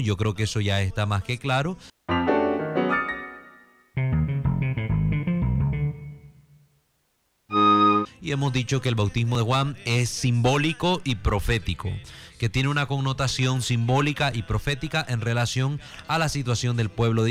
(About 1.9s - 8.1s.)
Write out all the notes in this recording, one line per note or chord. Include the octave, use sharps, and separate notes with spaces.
F2 F3 C4 D6 B6 F7
A3 C#4 D4 F#4 G4 A4
D#3
F#3 G#3 B3 C#4
D6 D#6 F6 A6 C#7
A#6
C3
D#2
C#3
F1
C3
A2
G#1
D3
F3
B1
C#2
D3
G#2 D#6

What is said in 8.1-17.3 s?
Y hemos dicho que el bautismo de Juan es simbólico y profético, que tiene una connotación simbólica y profética en relación a la situación del pueblo de